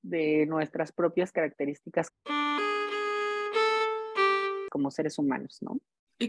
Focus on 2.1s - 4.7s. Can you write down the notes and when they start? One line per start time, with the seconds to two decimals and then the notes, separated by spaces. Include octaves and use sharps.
2.27 D4
2.58 G#4
2.90 G#4
3.53 A4
4.15 G4